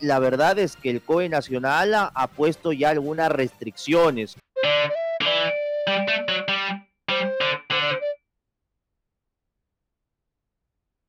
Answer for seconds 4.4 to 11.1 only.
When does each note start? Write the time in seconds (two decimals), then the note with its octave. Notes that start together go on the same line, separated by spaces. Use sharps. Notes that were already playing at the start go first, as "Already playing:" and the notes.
4.56 C5
4.64 D3 D5
4.89 D5
4.95 E5
5.21 D3
5.25 E3 D5
5.87 G3
6.08 A3
6.28 F#3
6.48 G3
7.09 G3 C5
7.41 D3
7.71 D3 C5
7.81 D5
7.91 C5
8.01 D5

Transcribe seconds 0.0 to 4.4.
la verdad es que el COE Nacional ha, puesto ya algunas restricciones.